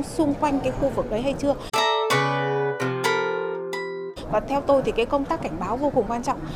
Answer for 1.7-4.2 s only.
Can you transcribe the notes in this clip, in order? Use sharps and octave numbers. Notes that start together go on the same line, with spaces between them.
A4 D5 E5 A#5
C#3 B3 B4 D5 C#6
C3 F3
A4 A#4 B5
B5